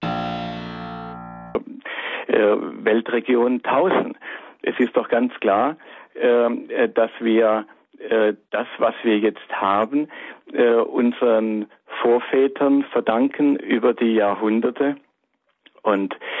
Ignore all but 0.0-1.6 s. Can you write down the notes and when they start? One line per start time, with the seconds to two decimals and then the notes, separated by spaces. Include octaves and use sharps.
0.03 A#1 A4 F5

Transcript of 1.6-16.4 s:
äh, Weltregion tauschen. Es ist doch ganz klar, äh, dass wir äh, das, was wir jetzt haben, äh, unseren Vorvätern verdanken über die Jahrhunderte und